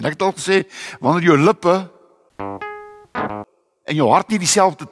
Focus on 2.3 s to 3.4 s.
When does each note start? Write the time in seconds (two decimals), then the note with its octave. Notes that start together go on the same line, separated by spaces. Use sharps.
2.40 G2
2.61 G#4
3.15 A2 D3 G#3 A#3 B3
3.29 G#2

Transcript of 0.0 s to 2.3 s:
En ek het al gesê wanneer jou lippe